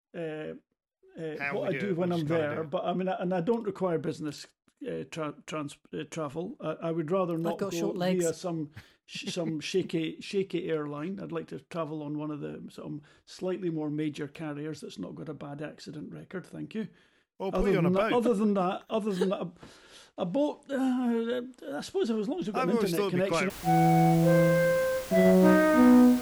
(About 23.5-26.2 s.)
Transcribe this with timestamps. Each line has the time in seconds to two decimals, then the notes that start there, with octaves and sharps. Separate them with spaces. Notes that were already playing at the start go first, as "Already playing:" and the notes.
23.65 E3 F#5
24.23 C5
25.12 F#3 E5
25.42 D#4
25.75 B3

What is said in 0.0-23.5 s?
uh, uh, what I do do it, when I'm just do there, but I mean, and I don't require business uh, tra- trans- uh, travel. I, I would rather not go short legs. via some sh- some shaky shaky airline. I'd like to travel on one of the some slightly more major carriers that's not got a bad accident record. Thank you. Or put you on a than that, boat. other than that, other than that, a, a boat. Uh, I suppose as long as we've got I've an internet thought it'd be quite connection